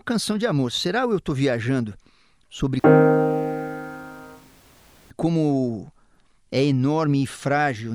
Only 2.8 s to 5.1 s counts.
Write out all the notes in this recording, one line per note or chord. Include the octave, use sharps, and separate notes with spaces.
D#3 C4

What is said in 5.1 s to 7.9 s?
como é enorme e frágil,